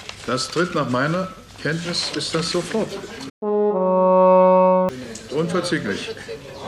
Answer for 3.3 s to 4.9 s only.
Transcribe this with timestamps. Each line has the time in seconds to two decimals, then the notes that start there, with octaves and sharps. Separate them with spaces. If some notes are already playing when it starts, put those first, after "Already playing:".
3.43 G#3
3.73 F#3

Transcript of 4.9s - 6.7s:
Unverzüglich.